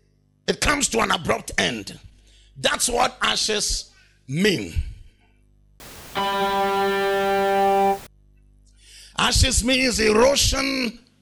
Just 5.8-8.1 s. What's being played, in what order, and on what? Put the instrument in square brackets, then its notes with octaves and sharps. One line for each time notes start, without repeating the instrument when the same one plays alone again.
[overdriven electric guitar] G3 B5